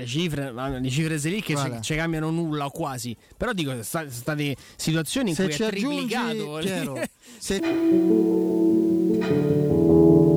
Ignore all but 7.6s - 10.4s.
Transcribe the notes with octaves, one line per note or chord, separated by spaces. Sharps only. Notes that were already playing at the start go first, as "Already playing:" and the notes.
Already playing: E4
E4
F#3
A3
A4
E4
A3
F#3
A3
D3
D3
E2
E2
D3